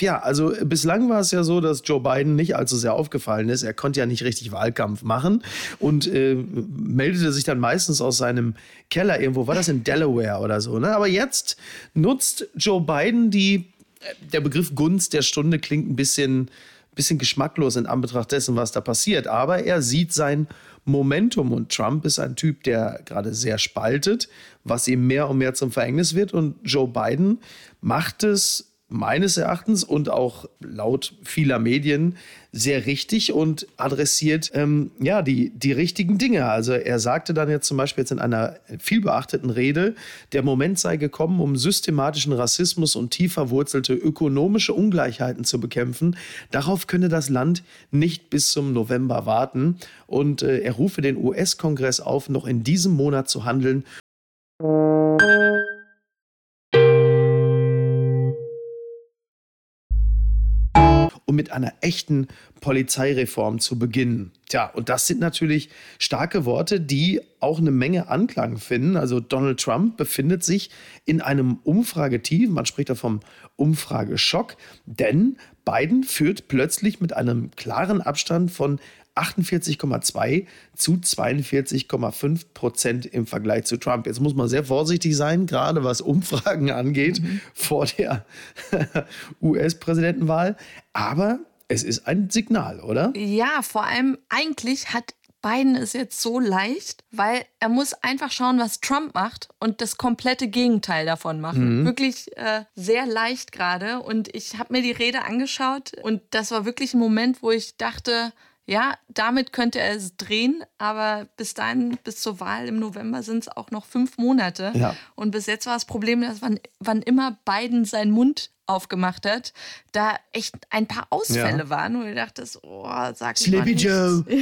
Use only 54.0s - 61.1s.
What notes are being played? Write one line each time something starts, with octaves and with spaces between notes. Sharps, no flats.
D#3
G#3 G6
C3 G4 A#4
G#1
C#2 D3 E4 G#5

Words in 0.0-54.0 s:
Ja, also bislang war es ja so, dass Joe Biden nicht allzu sehr aufgefallen ist. Er konnte ja nicht richtig Wahlkampf machen und äh, meldete sich dann meistens aus seinem Keller irgendwo. War das in Delaware oder so? Ne? Aber jetzt nutzt Joe Biden die der Begriff Gunst der Stunde klingt ein bisschen, bisschen geschmacklos in Anbetracht dessen, was da passiert. Aber er sieht sein Momentum und Trump ist ein Typ, der gerade sehr spaltet, was ihm mehr und mehr zum Verhängnis wird. Und Joe Biden macht es meines Erachtens und auch laut vieler Medien sehr richtig und adressiert ähm, ja die, die richtigen Dinge. Also er sagte dann jetzt zum Beispiel jetzt in einer vielbeachteten Rede, der Moment sei gekommen, um systematischen Rassismus und tief verwurzelte ökonomische Ungleichheiten zu bekämpfen. Darauf könne das Land nicht bis zum November warten. Und äh, er rufe den US-Kongress auf, noch in diesem Monat zu handeln,